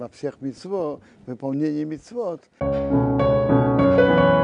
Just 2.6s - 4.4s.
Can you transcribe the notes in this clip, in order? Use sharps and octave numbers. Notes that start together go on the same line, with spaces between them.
C#2 C#5
B2 A3 C#4
C#2 C#5
B2 A3 C#4
F#2 C#5
B4
E3 B3
C#5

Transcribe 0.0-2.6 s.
во всех митцвот, выполнении митцвот,